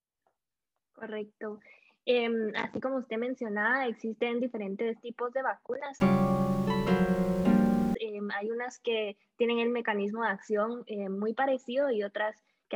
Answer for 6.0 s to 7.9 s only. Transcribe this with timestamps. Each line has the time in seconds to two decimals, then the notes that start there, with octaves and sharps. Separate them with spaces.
6.01 C#3 F#3 G3 F4 C#6 D6
6.67 A4 B5
6.86 F3 F#3 A#4 C5 E6
7.45 F3 G3 A#3 D4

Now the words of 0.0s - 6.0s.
Correcto. Em, así como usted mencionaba, existen diferentes tipos de vacunas.